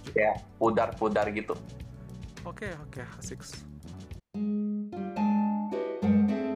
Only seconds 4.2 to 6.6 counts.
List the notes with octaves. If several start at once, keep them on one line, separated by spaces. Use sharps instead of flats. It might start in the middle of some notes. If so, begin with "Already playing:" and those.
G#3
G3 F4
G#3 D4 D#5 G#5 A5
E4 F#4 G4 B4 C#5 D#5
G2 G#3 A#4 C5 F#5
A3 C4 D4 G#4 A4 E5